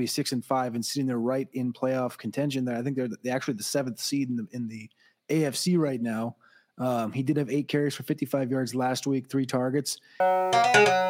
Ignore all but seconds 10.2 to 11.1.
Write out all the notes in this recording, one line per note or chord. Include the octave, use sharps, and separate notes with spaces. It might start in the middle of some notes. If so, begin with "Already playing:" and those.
Already playing: F#3
A#3
B3
G#3
F#3